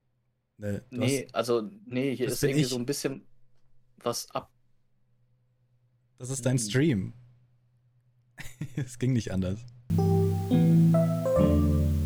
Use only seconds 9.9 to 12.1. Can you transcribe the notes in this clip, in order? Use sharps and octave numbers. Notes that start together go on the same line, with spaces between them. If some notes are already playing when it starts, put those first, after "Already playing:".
Already playing: G2 E3 A3
G4
A2 E3 B3
E5
C5
E2 D3 F#3 A3 D5